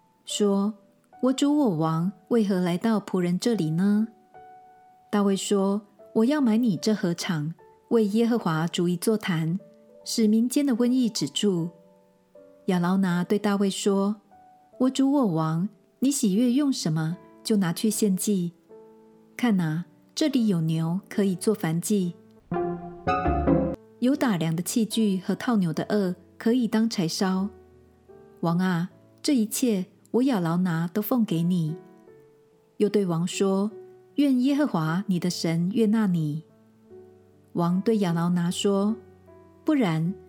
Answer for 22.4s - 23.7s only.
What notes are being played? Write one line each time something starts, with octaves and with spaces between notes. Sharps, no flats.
F3 F4 G4
F2 C#4 G#4 F#5 D#6 E6
D2 D3 D4 F4 G4
D#3 E3 G3 C#4 E4 C5